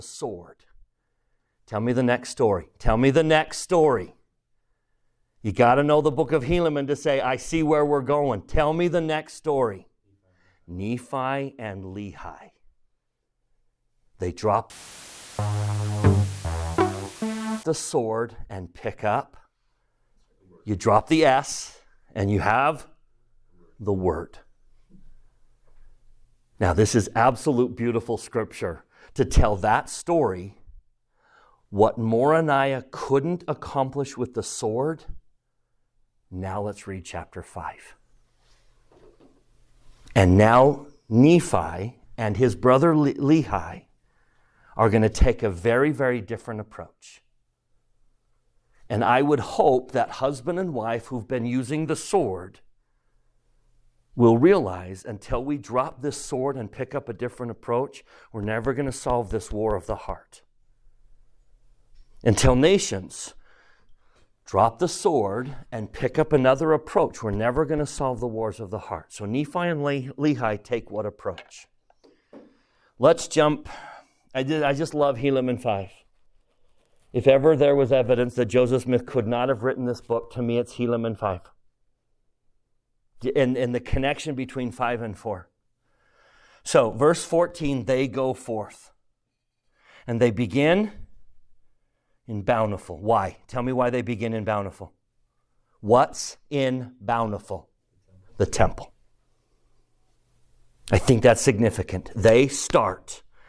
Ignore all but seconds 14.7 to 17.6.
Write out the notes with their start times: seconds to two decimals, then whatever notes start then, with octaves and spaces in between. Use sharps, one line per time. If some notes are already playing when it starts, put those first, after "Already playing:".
15.39 G#2
16.04 G2 D3
16.45 E2
16.78 G2 E4 F#4
17.22 A3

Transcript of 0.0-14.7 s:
sword. Tell me the next story. Tell me the next story. You got to know the book of Helaman to say, I see where we're going. Tell me the next story. Nephi and Lehi. They drop